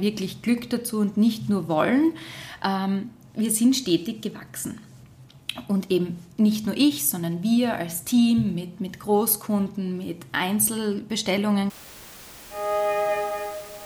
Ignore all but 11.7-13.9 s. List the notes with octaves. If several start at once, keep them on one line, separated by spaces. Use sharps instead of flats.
G#4 D#5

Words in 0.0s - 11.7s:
wirklich Glück dazu und nicht nur Wollen. Ähm, wir sind stetig gewachsen. Und eben nicht nur ich, sondern wir als Team mit, mit Großkunden, mit Einzelbestellungen,